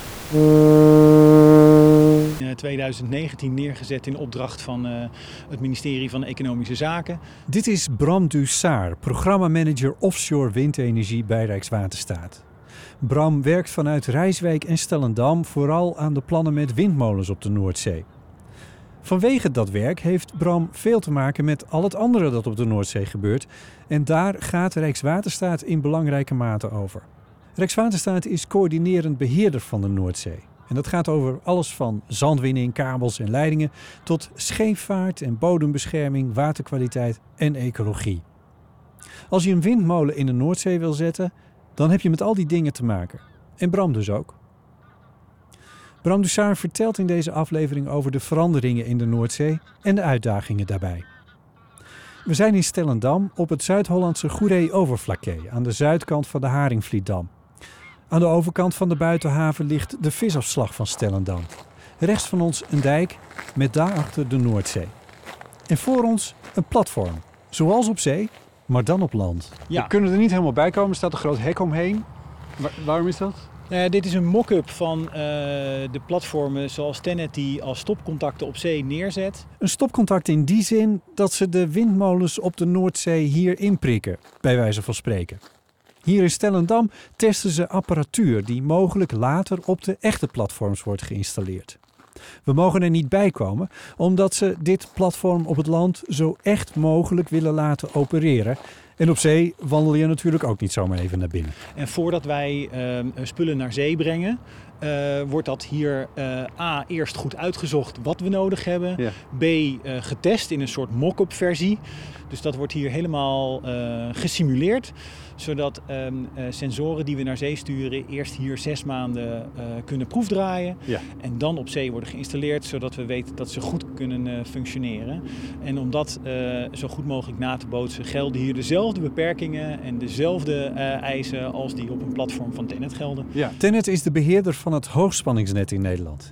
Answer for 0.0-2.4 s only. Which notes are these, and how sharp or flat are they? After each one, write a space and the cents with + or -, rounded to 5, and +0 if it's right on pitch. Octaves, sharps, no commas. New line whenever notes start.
D#3 -30